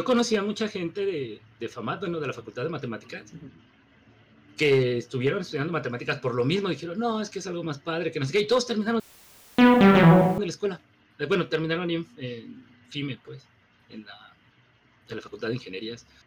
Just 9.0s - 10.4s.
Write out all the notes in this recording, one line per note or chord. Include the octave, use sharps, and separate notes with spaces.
B3
G3
F#3
E3
F#3